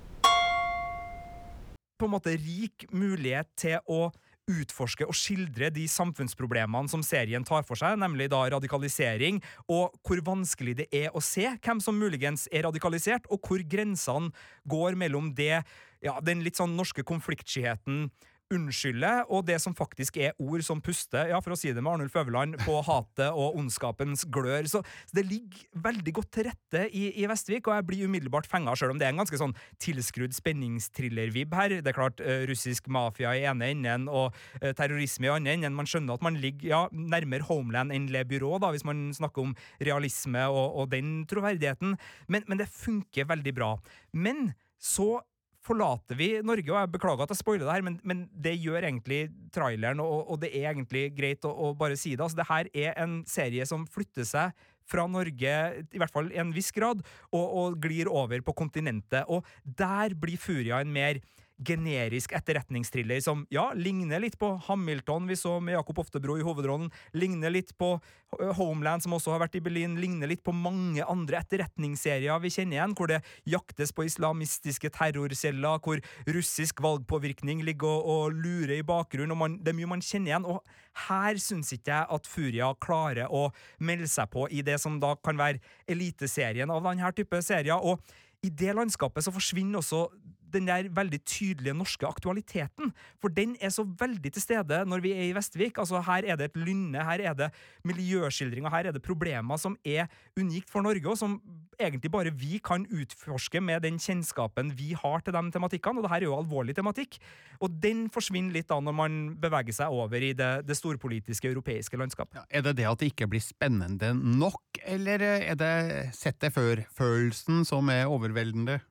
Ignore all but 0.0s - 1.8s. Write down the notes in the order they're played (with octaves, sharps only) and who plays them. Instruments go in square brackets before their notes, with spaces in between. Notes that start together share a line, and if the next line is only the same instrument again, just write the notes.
[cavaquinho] F5 C#6